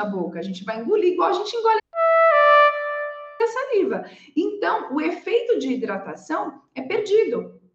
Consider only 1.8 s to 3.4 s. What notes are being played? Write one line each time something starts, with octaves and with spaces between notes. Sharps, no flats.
E5
D5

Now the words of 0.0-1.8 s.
boca, a gente vai engolir igual a gente engole